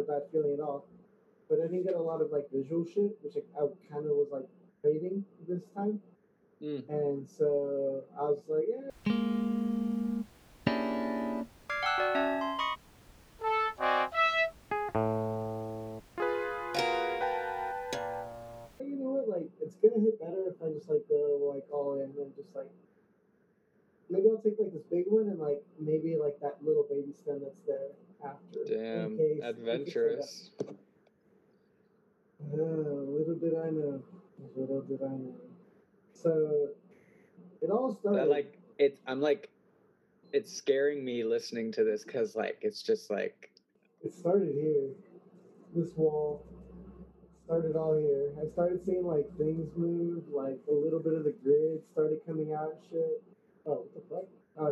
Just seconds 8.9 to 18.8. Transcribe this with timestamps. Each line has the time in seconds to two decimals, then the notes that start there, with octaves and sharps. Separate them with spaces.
9.06 G#3 A#3
10.67 A#3 C#4 D4 E4 G4 G#4
11.69 D5 D6 F6 G#6 C7
11.83 F#5 G5 A5 E6 F#6
11.98 F#4 D5
12.15 C#4 E5 A5 G#6
12.41 C6
12.58 D#5 B5 C#6 D#6 A#6 C#7
13.42 A4
13.80 C4 F#4 D5 D#5 G#5
14.14 E5
14.71 G#4
14.95 A2
16.18 F4 G#4 B4
16.74 A#3 F#4 A#4
17.21 B4 G5 A5
17.93 A#2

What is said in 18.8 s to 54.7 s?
you know what? Like, it's gonna hit better if I just like go like all in and just like maybe I'll take like this big one and like maybe like that little baby stem that's there after. Damn, case- adventurous. Uh, little did I know. Little did I know. So it all started. That like it. I'm like, it's scaring me listening to this because like it's just like it started here. This wall started all here. I started seeing like things move, like a little bit of the grid started coming out and shit. Oh, what the fuck? Oh,